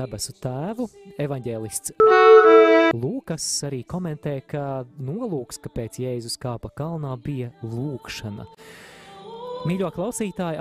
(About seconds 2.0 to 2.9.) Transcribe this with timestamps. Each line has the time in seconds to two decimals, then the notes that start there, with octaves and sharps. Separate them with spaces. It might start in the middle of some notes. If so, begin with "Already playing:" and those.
Already playing: A4
2.08 F#4
2.46 E4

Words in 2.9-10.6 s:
Lūkas arī komentē, ka nolūks, kāpēc Jēzus kāpa kalnā, bija lūkšana. Mīļo klausītāji,